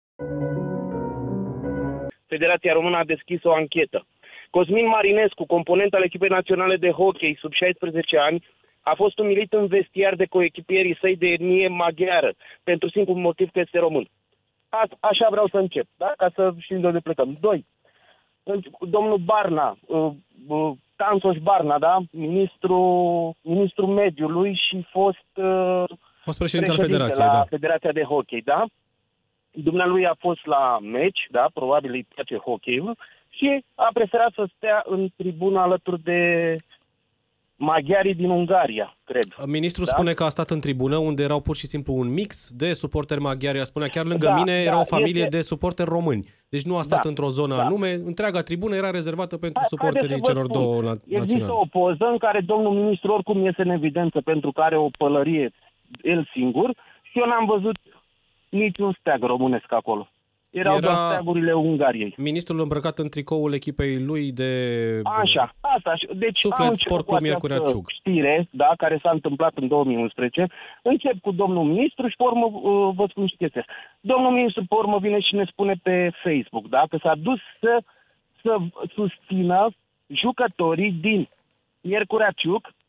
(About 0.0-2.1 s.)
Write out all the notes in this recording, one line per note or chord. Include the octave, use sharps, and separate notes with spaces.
D2 B4
C#5
C#3 B4
F#3
B3
C#2 A#4
B2
G3
C#2
C#2 B4
B4
C#3
C#5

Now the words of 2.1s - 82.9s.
Federația Română a deschis o anchetă. Cosmin Marinescu, component al echipei naționale de hockey sub 16 ani, a fost umilit în vestiar de coechipierii săi de etnie maghiară, pentru simplu motiv că este român. A, așa vreau să încep, da? ca să știm de unde plecăm. Doi, domnul Barna, uh, uh, Tansoș Barna, da? Ministru, ministru mediului și fost, uh, fost președinte al Federației, la da. Federația de Hockey, da? Dumnealui a fost la meci, da? Probabil îi place hockey și a preferat să stea în tribuna alături de maghiarii din Ungaria, cred. Ministrul da? spune că a stat în tribună unde erau pur și simplu un mix de suporteri maghiari. Spunea chiar lângă da, mine da, era o familie este... de suporteri români. Deci nu a stat da, într-o zonă da. anume. Întreaga tribună era rezervată pentru Hai, suporterii celor spun. două naționale. Există o poză în care domnul ministru oricum iese în evidență pentru că are o pălărie el singur și eu n-am văzut niciun steag românesc acolo. Erau Era doar steagurile Ungariei. Ministrul îmbrăcat în tricoul echipei lui de... Așa, asta. Deci Suflet Sport cu Miercurea Ciuc. știre, da, care s-a întâmplat în 2011. Încep cu domnul ministru și pe urmă uh, vă spun și chestia Domnul ministru pe urmă vine și ne spune pe Facebook, da, că s-a dus să, să susțină jucătorii din Miercurea Ciuc,